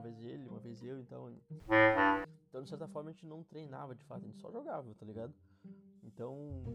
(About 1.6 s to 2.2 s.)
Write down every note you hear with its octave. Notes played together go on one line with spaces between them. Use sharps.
A2
G2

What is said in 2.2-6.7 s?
então de certa forma a gente não treinava de fato, a gente só jogava, tá ligado? Então,